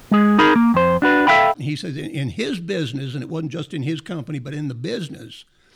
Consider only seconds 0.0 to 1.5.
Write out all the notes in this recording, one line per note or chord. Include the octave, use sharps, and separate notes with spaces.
G#3 G#4
D#4 G#4 A#4 B5
A#3
F2 C5
D4 F#4 B4
A4 B4 E5 F5 G5 B5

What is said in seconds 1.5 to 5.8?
And he says in, in his business, and it wasn't just in his company, but in the business,